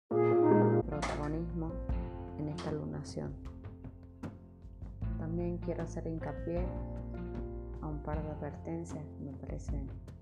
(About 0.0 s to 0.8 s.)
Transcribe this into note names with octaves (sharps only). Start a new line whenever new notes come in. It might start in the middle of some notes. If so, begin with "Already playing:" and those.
A#2 G#4
A#2
D#4
G#3
A#3